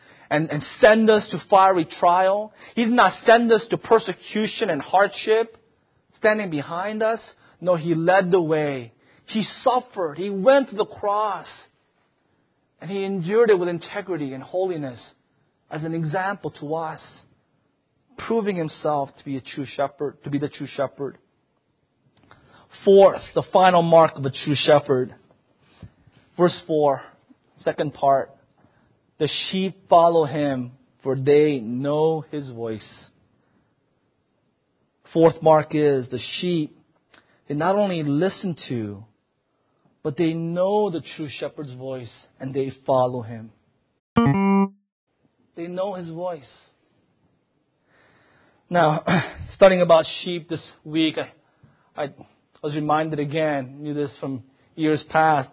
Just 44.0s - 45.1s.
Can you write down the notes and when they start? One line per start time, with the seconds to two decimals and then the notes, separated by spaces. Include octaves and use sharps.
44.17 A#3
44.26 C#3
44.34 G3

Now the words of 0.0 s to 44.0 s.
and, and send us to fiery trial. He did not send us to persecution and hardship, standing behind us. No, He led the way. He suffered. He went to the cross. And He endured it with integrity and holiness as an example to us, proving Himself to be a true shepherd, to be the true shepherd. Fourth, the final mark of a true shepherd. Verse 4, second part. The sheep follow him, for they know his voice. Fourth mark is the sheep, they not only listen to, but they know the true shepherd's voice and they follow him.